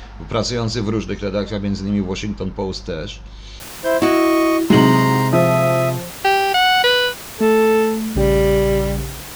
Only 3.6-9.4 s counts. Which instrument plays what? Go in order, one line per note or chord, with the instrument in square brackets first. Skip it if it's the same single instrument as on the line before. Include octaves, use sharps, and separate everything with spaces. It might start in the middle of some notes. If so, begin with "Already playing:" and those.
[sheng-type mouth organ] E4 C5 G6
[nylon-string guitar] E4 F#4 [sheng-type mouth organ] D#5 C#6
[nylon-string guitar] C3 G#3 [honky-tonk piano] F#3 D#4 F#7 [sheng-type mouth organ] A#5 C6
[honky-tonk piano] F3 [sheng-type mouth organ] E5 D#6
[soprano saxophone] G4
F#5
B4
[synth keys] A3 [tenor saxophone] A4
[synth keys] A#1 C#3 G4 [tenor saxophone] G3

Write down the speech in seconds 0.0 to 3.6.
pracujący w różnych redakcjach, między innymi Washington Post też.